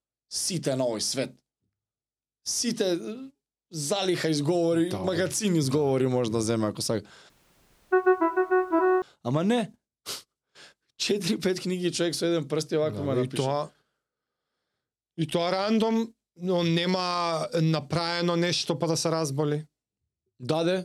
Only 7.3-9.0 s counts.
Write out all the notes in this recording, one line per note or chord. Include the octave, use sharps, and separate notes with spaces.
F#4
F#4
E4
F#4
F#4
E4
F#4